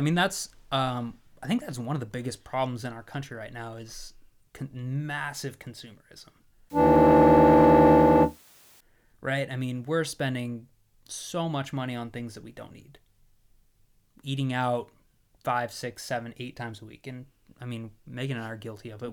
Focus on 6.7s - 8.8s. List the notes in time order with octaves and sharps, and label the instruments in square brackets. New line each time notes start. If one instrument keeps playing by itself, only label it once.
[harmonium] D#2 E3 D4